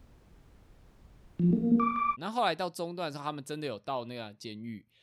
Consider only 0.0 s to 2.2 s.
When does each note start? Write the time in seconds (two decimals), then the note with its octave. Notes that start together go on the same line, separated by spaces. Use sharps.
1.39 F3
1.53 A#3
1.80 D6
1.96 D6